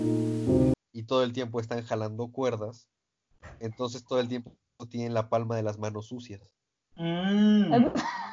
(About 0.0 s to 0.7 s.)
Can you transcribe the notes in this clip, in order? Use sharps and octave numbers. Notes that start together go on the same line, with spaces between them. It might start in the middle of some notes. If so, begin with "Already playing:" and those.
Already playing: A#2 A3 D#4
D2 C3 G3 C4 D#4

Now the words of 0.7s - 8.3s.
y todo el tiempo están jalando cuerdas, entonces todo el tiempo tienen la palma de las manos sucias. Mm.